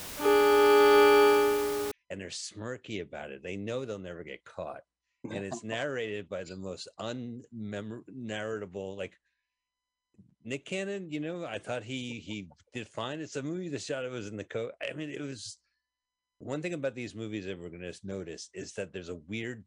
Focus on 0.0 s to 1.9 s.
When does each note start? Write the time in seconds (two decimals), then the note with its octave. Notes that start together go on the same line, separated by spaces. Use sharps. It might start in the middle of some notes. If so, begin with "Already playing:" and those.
0.20 D4 G#4